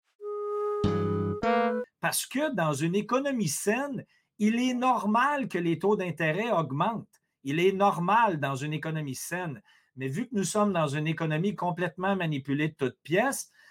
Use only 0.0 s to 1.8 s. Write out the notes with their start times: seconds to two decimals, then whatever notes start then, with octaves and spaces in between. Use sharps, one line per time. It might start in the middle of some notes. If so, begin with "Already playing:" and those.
0.21 G#4
0.84 G2 E3 F#3
1.43 A3 A#3 B4